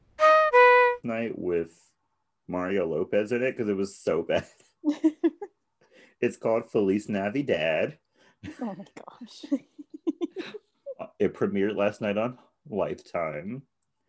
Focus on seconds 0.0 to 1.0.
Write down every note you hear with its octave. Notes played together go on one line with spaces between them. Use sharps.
D#5
B4